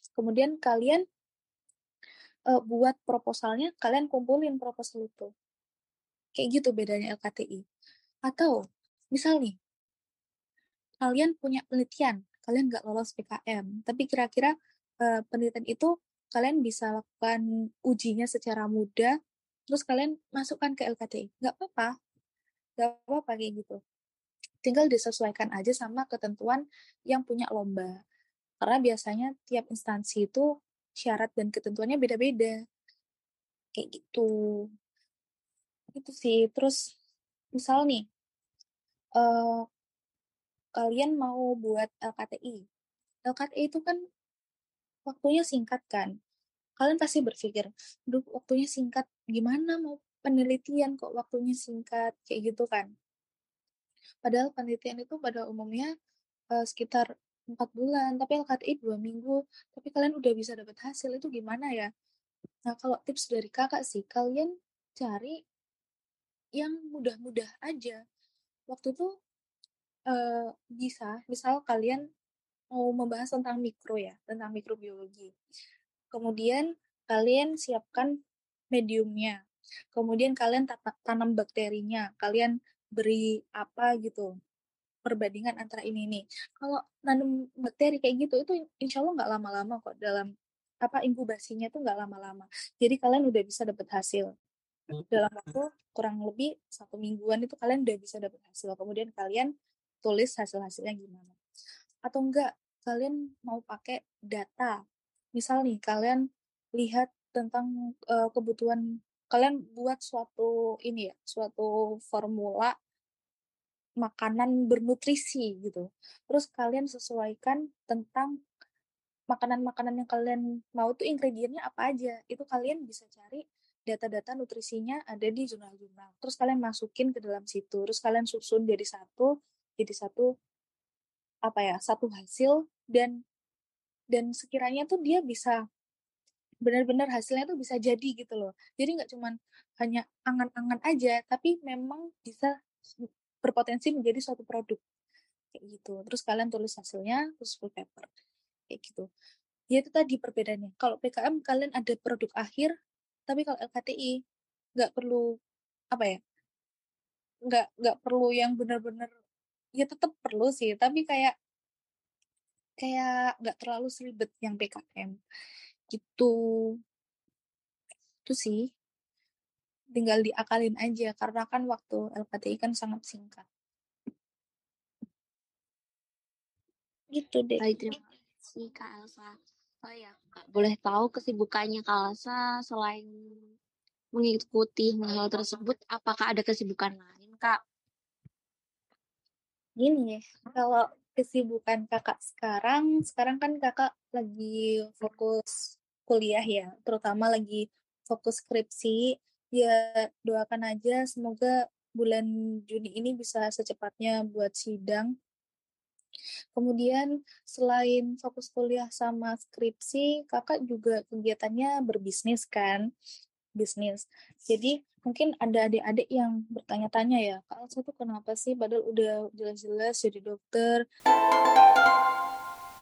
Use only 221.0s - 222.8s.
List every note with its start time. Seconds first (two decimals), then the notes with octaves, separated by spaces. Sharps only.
221.06 E4 A4 C5 A5
221.32 C6
221.45 A5
221.56 G5
221.76 F5
221.86 C6